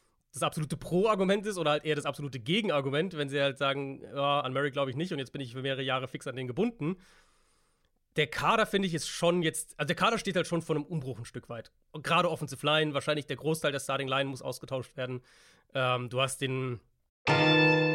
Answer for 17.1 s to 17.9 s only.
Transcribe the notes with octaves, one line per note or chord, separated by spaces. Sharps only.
D#3 F4 B4 A5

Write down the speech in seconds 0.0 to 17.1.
das absolute Pro-Argument ist oder halt eher das absolute Gegenargument, wenn sie halt sagen, ja, an Murray glaube ich nicht und jetzt bin ich für mehrere Jahre fix an den gebunden. Der Kader, finde ich, ist schon jetzt, also der Kader steht halt schon vor einem Umbruch ein Stück weit. Gerade Offensive Line, wahrscheinlich der Großteil der Starting Line muss ausgetauscht werden. Ähm, du hast den,